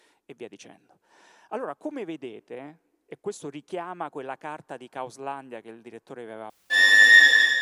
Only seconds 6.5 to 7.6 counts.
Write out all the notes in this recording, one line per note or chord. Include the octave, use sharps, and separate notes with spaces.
A6 A#6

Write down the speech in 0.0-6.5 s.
e via dicendo. Allora, come vedete, e questo richiama quella carta di Causlandia che il direttore vi aveva